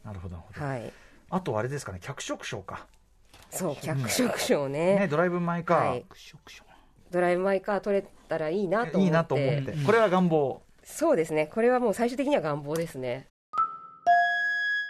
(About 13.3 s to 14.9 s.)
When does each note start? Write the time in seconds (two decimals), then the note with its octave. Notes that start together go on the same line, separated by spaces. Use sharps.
13.53 D#6 E6
14.07 F5 G#6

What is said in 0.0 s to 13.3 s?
なるほど、なるほど。はい、あとあれですかね、脚色賞か。そう、脚色賞ね。ね、ドライブ・マイ・カー、はい。ドライブ・マイ・カー取れたらいいなと思って。いいなと思って、これは願望、そうですね。これはもう最終的には願望ですね。